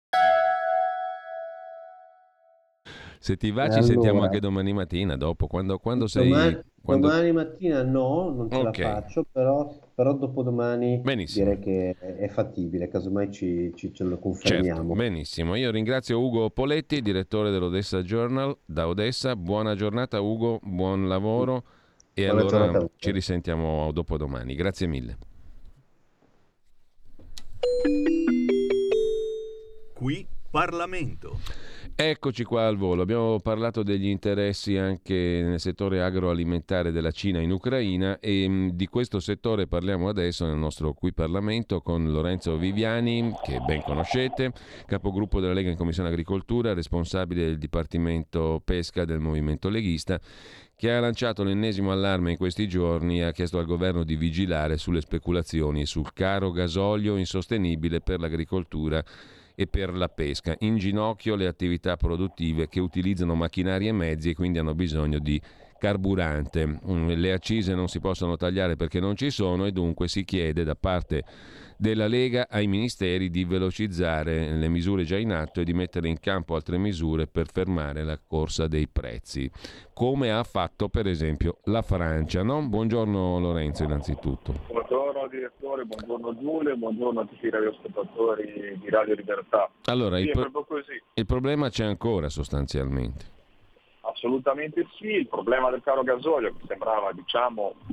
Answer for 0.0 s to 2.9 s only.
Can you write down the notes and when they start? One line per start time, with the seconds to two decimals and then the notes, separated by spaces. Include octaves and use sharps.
0.13 E5 F#5 G#6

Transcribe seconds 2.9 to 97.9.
Se ti va, ci allora, sentiamo anche domani mattina. Dopo, quando, quando sei. Domani, quando... domani mattina no, non ce okay. la faccio, però, però dopodomani benissimo. direi che è fattibile. Casomai ci, ci ce lo confermiamo. Certo, benissimo. Io ringrazio Ugo Poletti, direttore dell'Odessa Journal da Odessa. Buona giornata, Ugo. Buon lavoro. E Buona allora giornata. ci risentiamo dopodomani. Grazie mille. Qui Parlamento. Eccoci qua al volo. Abbiamo parlato degli interessi anche nel settore agroalimentare della Cina in Ucraina e mm, di questo settore parliamo adesso nel nostro qui Parlamento con Lorenzo Viviani, che ben conoscete, capogruppo della Lega in Commissione Agricoltura, responsabile del Dipartimento Pesca del Movimento Leghista, che ha lanciato l'ennesimo allarme in questi giorni e ha chiesto al governo di vigilare sulle speculazioni sul caro gasolio insostenibile per l'agricoltura e per la pesca. In ginocchio le attività produttive che utilizzano macchinari e mezzi e quindi hanno bisogno di carburante. Mm, le accise non si possono tagliare perché non ci sono e dunque si chiede da parte della Lega ai ministeri di velocizzare le misure già in atto e di mettere in campo altre misure per fermare la corsa dei prezzi, come ha fatto per esempio la Francia. No? Buongiorno Lorenzo innanzitutto. Buongiorno direttore, buongiorno Giulio, buongiorno a tutti i radioascoltatori di Radio Libertà. Allora, sì, il, pro- il problema c'è ancora sostanzialmente. Assolutamente sì, il problema del caro gasolio che sembrava diciamo,